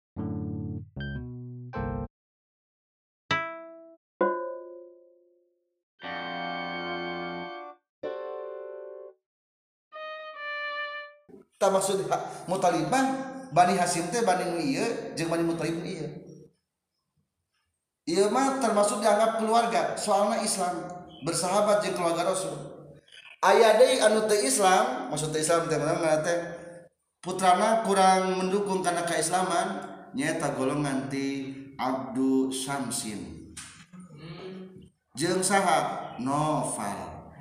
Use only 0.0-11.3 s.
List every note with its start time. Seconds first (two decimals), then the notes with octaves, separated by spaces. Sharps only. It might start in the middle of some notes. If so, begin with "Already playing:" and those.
0.16 F#2 A2 D3
0.97 C#2 G6
1.15 B2
1.73 G1 C2 A#3 A4 C5 G5
3.31 E4
4.21 F4 F#4 C5 C#5 D#5
6.03 F2 D4 F4 F#4 D6 G6 C#7
8.03 F#4 G4 A4 C5 D5
9.94 D#5
10.36 D5